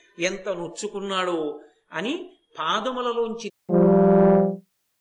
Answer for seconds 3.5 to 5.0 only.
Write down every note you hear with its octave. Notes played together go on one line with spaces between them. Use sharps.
F3 G3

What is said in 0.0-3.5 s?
ఎంత నొచ్చుకున్నాడో అని పాదములలోంచి